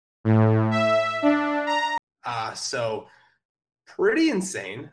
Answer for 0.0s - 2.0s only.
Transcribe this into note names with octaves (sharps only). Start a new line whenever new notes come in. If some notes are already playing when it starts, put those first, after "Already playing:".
A2
E5
D4
A#5